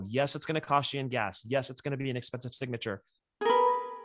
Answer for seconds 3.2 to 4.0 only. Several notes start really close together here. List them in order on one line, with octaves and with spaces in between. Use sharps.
G#4 A#4 B4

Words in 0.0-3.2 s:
Yes, it's going to cost you in gas. Yes, it's going to be an expensive signature,